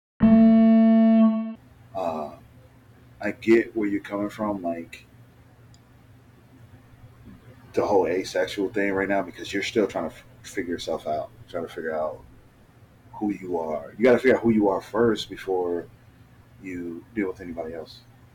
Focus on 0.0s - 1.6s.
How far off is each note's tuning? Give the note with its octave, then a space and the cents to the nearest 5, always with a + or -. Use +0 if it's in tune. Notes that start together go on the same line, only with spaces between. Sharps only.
A3 +30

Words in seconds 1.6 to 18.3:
uh, I get where you're coming from. Like, the whole asexual thing right now because you're still trying to f- figure yourself out, trying to figure out who you are. You got to figure out who you are first before you deal with anybody else.